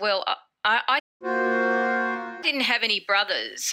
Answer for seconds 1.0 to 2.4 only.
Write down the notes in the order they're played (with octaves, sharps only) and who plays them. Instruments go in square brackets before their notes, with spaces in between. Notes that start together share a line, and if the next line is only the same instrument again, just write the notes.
[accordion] A#3 F4 F#4 C5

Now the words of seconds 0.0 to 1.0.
well. I, I